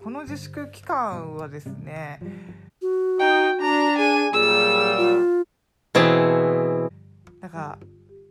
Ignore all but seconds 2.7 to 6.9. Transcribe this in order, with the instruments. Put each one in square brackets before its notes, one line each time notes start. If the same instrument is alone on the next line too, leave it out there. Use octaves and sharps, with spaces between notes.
[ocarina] F#4
[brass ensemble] D#4 [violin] G5
[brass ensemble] D4 [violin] A#5
[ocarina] G#4 [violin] G#5 D#7
[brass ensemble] A#2 F#3 G3 [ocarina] G#4 [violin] E6
[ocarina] F4
[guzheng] B2 E3 C4 G#4 A5